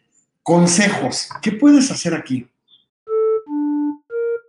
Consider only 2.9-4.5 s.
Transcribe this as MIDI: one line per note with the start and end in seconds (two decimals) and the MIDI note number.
3.08 3.36 69
3.49 3.90 62
4.11 4.35 70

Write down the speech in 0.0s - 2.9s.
Consejos. ¿Qué puedes hacer aquí?